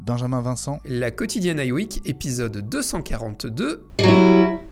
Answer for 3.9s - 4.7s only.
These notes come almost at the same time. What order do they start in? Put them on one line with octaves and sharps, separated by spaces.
G3 F#3 E4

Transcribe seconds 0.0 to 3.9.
Benjamin Vincent. La quotidienne iWeek, épisode 242.